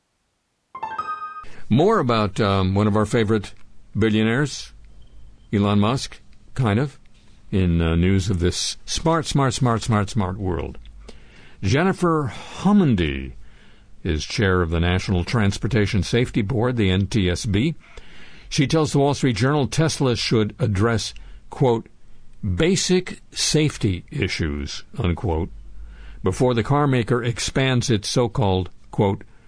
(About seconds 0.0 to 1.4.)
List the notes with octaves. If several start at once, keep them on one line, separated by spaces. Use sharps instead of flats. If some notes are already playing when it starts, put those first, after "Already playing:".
C6
A5
G6
D#6